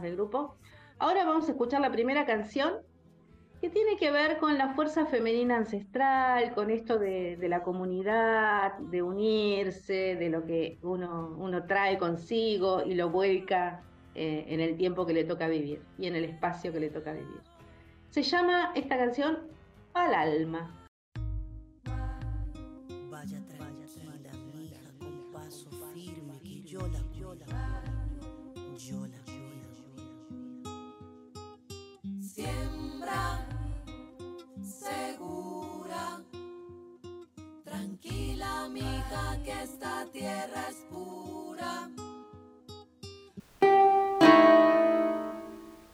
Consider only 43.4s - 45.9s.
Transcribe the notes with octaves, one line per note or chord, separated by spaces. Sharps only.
G4
A3 D#4 E4